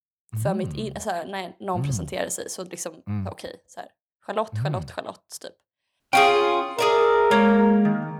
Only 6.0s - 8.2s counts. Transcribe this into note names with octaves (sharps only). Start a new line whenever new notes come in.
C#4 F4 G#4 G5
G#4 A#4 D5 E5
G#3 A#3 C#5
D#3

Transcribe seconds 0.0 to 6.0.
för mitt in, så här, när någon Mm. presenterar sig. Så liksom, Mm. okej, så här, Charlotte, Mm. Charlotte, Charlotte typ.